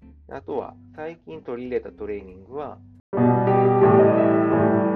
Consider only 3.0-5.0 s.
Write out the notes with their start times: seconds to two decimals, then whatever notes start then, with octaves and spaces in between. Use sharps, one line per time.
3.13 B2 G3
3.47 G4
3.65 G4
3.81 A2 E3 G3 G4
3.99 D#5
4.17 E5
4.50 A2 E3 G3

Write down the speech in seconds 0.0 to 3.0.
あとは、最近取り入れたトレーニングは、